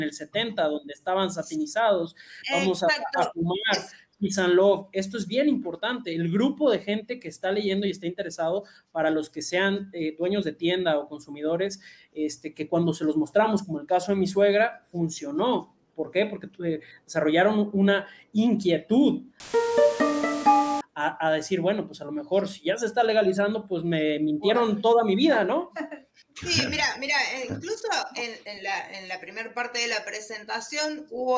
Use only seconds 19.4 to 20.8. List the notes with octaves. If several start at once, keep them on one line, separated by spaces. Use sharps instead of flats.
A#4
D5
D4 D#5
E5
D4 G#5